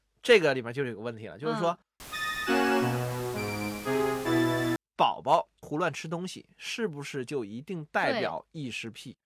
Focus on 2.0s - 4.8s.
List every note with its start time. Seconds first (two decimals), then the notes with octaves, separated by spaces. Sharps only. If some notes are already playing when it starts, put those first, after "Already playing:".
2.11 D#6 A6 A#6
2.46 A#3 C#4 F#4 G#5 F#6 E7
2.81 B2
3.34 G#2 D7
3.85 C3 G#4
4.25 B2 E4 A6